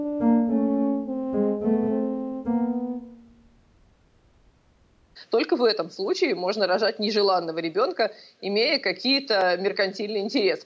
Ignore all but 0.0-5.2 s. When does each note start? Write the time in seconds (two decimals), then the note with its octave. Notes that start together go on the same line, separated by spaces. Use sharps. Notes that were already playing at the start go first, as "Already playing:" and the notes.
Already playing: D4
0.21 A#3
0.49 A3 C#4
1.05 C4
1.33 G#3
1.62 A3 B3
1.90 C4
2.46 A#3 B3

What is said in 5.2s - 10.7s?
Только в этом случае можно рожать нежеланного ребенка, имея какие-то меркантильные интересы.